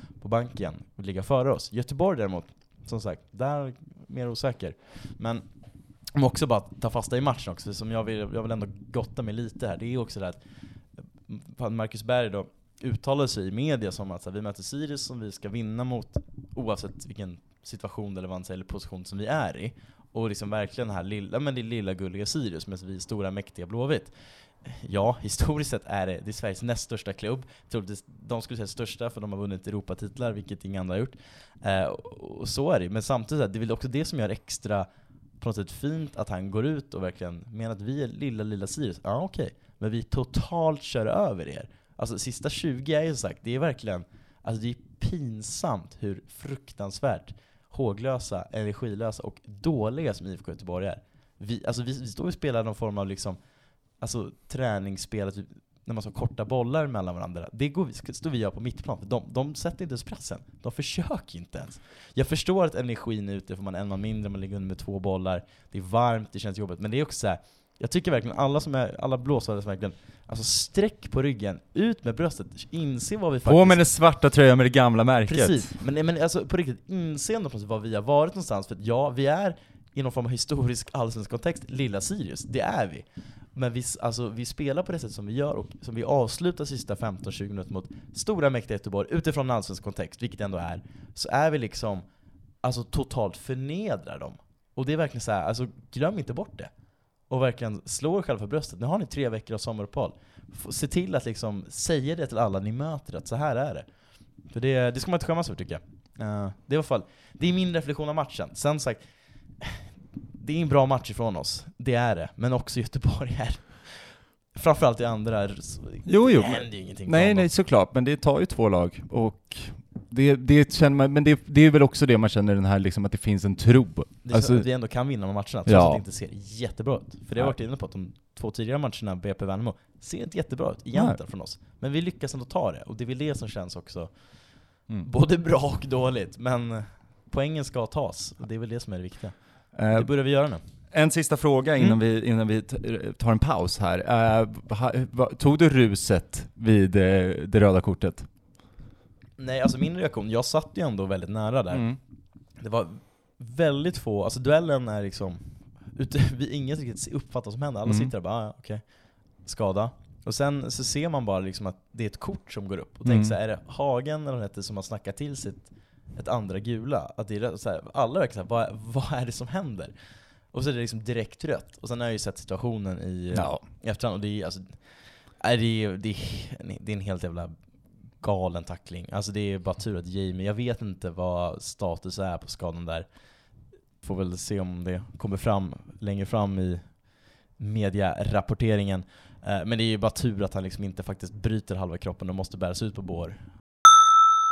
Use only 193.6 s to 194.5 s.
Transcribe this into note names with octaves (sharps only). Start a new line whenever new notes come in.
E6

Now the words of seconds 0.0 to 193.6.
på banken och ligga före oss. Göteborg däremot, som sagt, där är mer osäker. Men om också bara ta fasta i matchen också, som jag vill, jag vill ändå gotta mig lite här, det är också det att Marcus Berg då uttalade sig i media som att så här, vi möter Sirius som vi ska vinna mot oavsett vilken situation eller, vad eller position som vi är i. Och liksom verkligen här lilla, men det lilla gulliga Sirius medan vi är stora mäktiga Blåvitt. Ja, historiskt sett är det, det är Sveriges näst största klubb. Troligtvis, de skulle säga största för de har vunnit Europatitlar, vilket inga andra har gjort. Eh, och, och så är det Men samtidigt, det är väl också det som gör extra på något sätt fint att han går ut och verkligen menar att vi är lilla, lilla Sirius. Ja, okej. Men vi totalt kör över er. Alltså sista 20 är ju som sagt, det är verkligen, alltså det är pinsamt hur fruktansvärt håglösa, energilösa och dåliga som IFK Göteborg är. Vi, alltså vi, vi står och spelar någon form av liksom, alltså träningsspel, typ, när man ska korta bollar mellan varandra. Det går, vi- står vi och gör på mittplan, för de, de sätter inte ens pressen. De försöker inte ens. Jag förstår att energin är ute, för man är en man mindre, man ligger under med två bollar, det är varmt, det känns jobbigt, men det är också så här. jag tycker verkligen alla som är, alla blåsare som verkligen, alltså sträck på ryggen, ut med bröstet, inse vad vi faktiskt På med den svarta tröjan med det gamla märket. Precis, men, men alltså på riktigt, inse ändå var vi har varit någonstans, för att ja, vi är i någon form av historisk allsvensk kontext, lilla Sirius, det är vi. Men vi, alltså, vi spelar på det sätt som vi gör och som vi avslutar sista 15-20 minuter mot stora mäktiga Göteborg utifrån en allsvensk kontext, vilket det ändå är, så är vi liksom alltså totalt förnedrar dem. Och det är verkligen så här, alltså glöm inte bort det. Och verkligen slå er själva för bröstet. Nu har ni tre veckor av sommaruppehåll. Se till att liksom säga det till alla ni möter, att så här är det. För det, det ska man inte skämmas för tycker jag. Uh, det är i alla fall, det är min reflektion av matchen. Sen sagt, det är en bra match ifrån oss, det är det. Men också Göteborg är, framförallt i andra, Jo, jo. det händer ju ingenting Nej, nej, såklart. Men det tar ju två lag. Och det, det känner man, men det, det är väl också det man känner den här liksom att det finns en tro. Det är så Alltså, vi ändå kan vinna matcherna, trots Ja. att det inte ser jättebra ut. För det har jag varit inne på, att de två tidigare matcherna, BP Värnamo, ser inte jättebra ut egentligen från oss. Men vi lyckas ändå ta det, och det är väl det som känns också mm. både bra och dåligt. Men poängen ska tas, och det är väl det som är det viktiga. Eh, Det börjar vi göra nu. En sista fråga innan Mm. vi, innan vi tar en paus här. Eh, tog du ruset vid eh, det röda kortet? Nej, alltså min reaktion, jag satt ju ändå väldigt nära där. Mm. Det var väldigt få, alltså duellen är liksom, ute, vi inget riktigt uppfattar som händer. Alla Mm. sitter där och bara, ah, okej, skada. Och sen så ser man bara liksom att det är ett kort som går upp. Och tänker Mm. så här, är det Hagen eller vad heter som har snackat till sitt ett andra gula? Att det är så här, alla verkar såhär, vad, vad är det som händer? Och så är det liksom direkt rött. Och sen har jag ju sett situationen i, Ja. i efterhand, och det är alltså, nej, det är, det, är, det är en helt jävla galen tackling. Alltså det är bara tur att Jamie, jag vet inte vad status är på skadan där. Får väl se om det kommer fram längre fram i mediarapporteringen. Eh, Men det är ju bara tur att han liksom inte faktiskt bryter halva kroppen och måste bäras ut på bår.